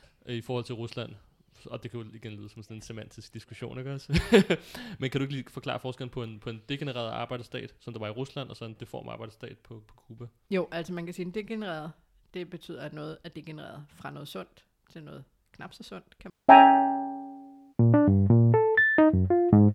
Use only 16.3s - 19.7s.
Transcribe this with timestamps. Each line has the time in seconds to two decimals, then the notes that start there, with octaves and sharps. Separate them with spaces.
16.49 C#4 E5 G5 G#5 A#5
17.79 A#2
17.94 D4
18.08 G2
18.30 A#2
18.54 A4
18.77 A6
18.98 D#4
19.13 F#2
19.30 F4
19.53 G#2